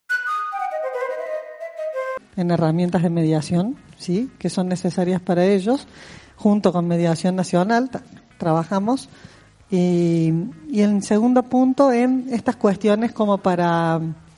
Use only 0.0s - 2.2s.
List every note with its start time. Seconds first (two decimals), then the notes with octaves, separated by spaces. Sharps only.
0.10 F#6
0.27 D#6
0.53 G5
0.60 F#5
0.72 D#5
0.83 C5
0.93 B4
1.01 C5
1.10 D#5
1.19 E5
1.27 D#5
1.60 E5
1.77 D#5
1.94 C5